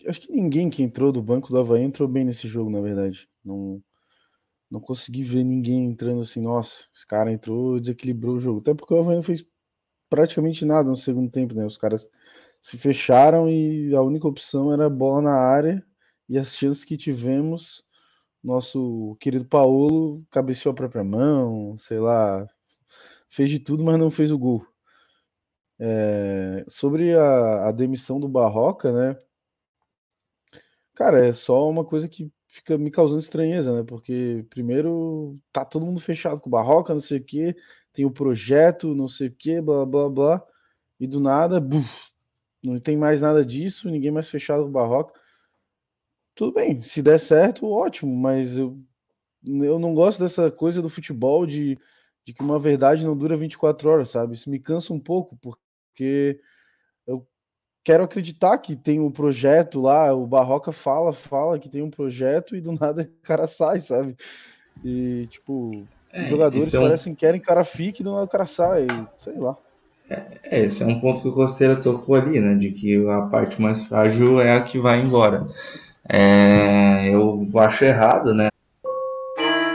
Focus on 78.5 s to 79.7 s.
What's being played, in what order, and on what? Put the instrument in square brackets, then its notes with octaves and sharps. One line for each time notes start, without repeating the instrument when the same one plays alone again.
[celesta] C5 C#6
[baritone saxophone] D#3 [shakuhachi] E4 [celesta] G#5 D7 F#7